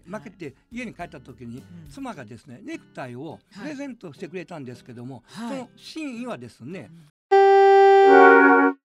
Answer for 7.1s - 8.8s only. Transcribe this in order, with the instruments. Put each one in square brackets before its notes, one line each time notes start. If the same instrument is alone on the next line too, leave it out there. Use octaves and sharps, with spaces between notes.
[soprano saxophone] G4
[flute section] C#4 F#4 A#4